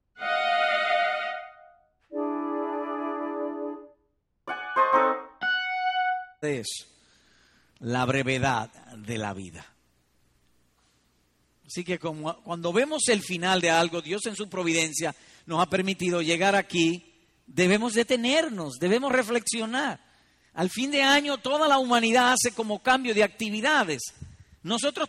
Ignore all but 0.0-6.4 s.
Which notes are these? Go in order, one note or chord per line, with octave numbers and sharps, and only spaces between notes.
D#5 F5 F#5
D4 E4 G#4 D5
D5 F#5 G#5
C5 D#5 A5 C#6
C4 D#4 A4 C#5
F#5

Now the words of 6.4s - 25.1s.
de eso? La brevedad de la vida. Así que como, cuando vemos el final de algo, Dios en su providencia nos ha permitido llegar aquí, debemos detenernos, debemos reflexionar. Al fin de año toda la humanidad hace como cambio de actividades. Nosotros